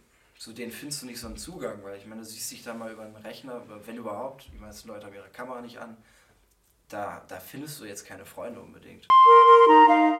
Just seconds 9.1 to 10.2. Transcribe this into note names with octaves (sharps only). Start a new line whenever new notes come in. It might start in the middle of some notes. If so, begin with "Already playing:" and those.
Already playing: C6
A#4
A#4
C6
D#4 A#5
D#4 F5